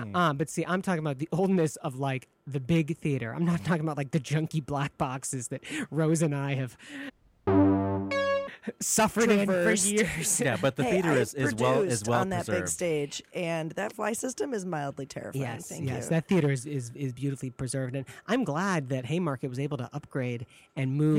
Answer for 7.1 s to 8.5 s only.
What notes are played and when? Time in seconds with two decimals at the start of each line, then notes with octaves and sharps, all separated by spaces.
7.47 G2
8.11 C#5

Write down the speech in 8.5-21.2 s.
suffered in for years. Yeah, but the Hey, theater I is, is well is well on that big preserved. stage, and that fly system is mildly terrifying. Yes, Thank yes, you. that theater is, is, is beautifully preserved, and I'm glad that Haymarket was able to upgrade and move.